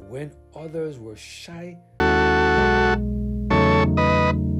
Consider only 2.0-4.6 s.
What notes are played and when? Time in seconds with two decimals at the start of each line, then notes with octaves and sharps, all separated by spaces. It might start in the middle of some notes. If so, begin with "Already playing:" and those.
Already playing: D#2 D#3 G#3 C#4 E4 F#4 A4
2.57 B1 B2 G#3
3.51 E2 C#3 F#3 A3 D#4 A4 C#5
3.97 B4 D#5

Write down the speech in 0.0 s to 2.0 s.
when others were shy